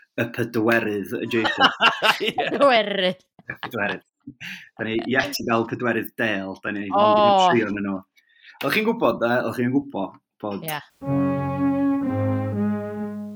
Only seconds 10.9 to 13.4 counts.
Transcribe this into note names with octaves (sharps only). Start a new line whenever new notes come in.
F#2 C#3 C#4
G#2 C4
G#3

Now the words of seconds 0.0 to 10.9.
y pedwerydd y Jacob. Pedwerydd. Pedwerydd. Da ni yet i gael pedwerydd del, da ni oh. trio yn nhw. Oedd chi'n gwybod, da, oedd chi'n gwybod bod yeah.